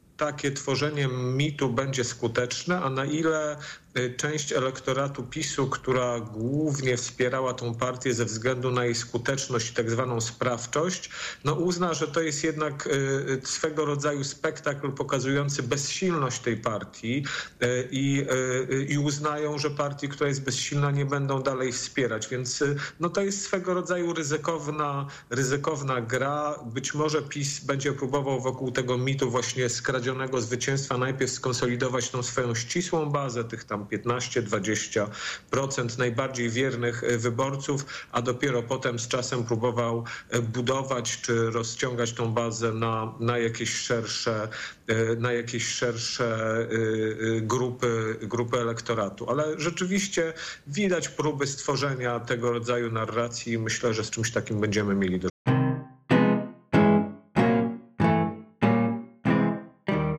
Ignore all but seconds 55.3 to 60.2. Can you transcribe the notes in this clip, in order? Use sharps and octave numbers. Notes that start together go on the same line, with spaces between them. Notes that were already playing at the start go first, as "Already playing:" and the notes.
C2 C3 D#3
C3 F3 G#3 B3 D#4
G2 E3 G#3 C#4 E4
C2 A#2 F#3 A#3 C#4
G2 E3 A3
A#2 G3 A#3 C#4
C2 C3 E3 G#3 C4
D#2 D#3 G3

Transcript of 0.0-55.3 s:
takie tworzenie mitu będzie skuteczne, a na ile y, część elektoratu PiSu, która głównie wspierała tą partię ze względu na jej skuteczność i tak zwaną sprawczość, no uzna, że to jest jednak y, swego rodzaju spektakl pokazujący bezsilność tej partii i, i uznają, że partii, która jest bezsilna, nie będą dalej wspierać. Więc no to jest swego rodzaju ryzykowna, ryzykowna gra. Być może PiS będzie próbował wokół tego mitu właśnie skradzionego skradzionego zwycięstwa najpierw skonsolidować tą swoją ścisłą bazę, tych tam 15-20% najbardziej wiernych e, wyborców, a dopiero potem z czasem próbował e, budować czy rozciągać tą bazę na, na jakieś szersze, e, na jakieś szersze grupy, grupy elektoratu. Ale rzeczywiście widać próby stworzenia tego rodzaju narracji i myślę, że z czymś takim będziemy mieli do